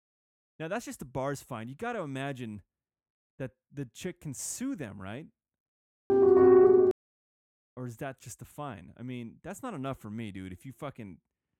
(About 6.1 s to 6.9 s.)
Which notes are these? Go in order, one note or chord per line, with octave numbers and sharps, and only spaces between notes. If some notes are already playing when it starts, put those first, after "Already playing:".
Already playing: A#2 G4
F#4
F#4
G4
G#4